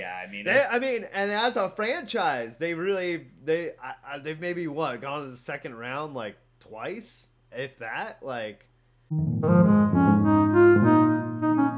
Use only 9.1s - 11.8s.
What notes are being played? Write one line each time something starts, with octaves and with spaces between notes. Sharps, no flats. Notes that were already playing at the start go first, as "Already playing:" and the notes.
Already playing: D#3
F2
A#2
G#2
D#3
G#2 F3
F2 G#3
G#2
F2 C#4
G#2
D#4
F4
G#2
A#2 D#4
D#4
C#4